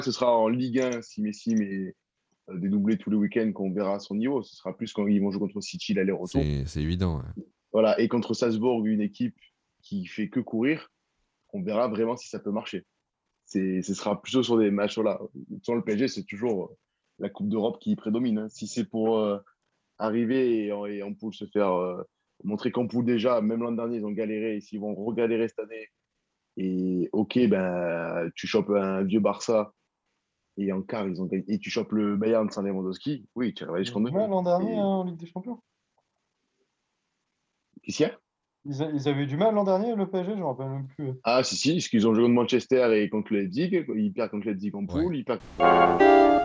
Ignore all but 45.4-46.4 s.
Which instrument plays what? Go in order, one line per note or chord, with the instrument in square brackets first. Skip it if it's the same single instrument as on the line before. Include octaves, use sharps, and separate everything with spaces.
[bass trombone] F2 [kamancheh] G#3 F#4 [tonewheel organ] C#5 F5
[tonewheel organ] D4 [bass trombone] E4 [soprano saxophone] G4 [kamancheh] G#4 F5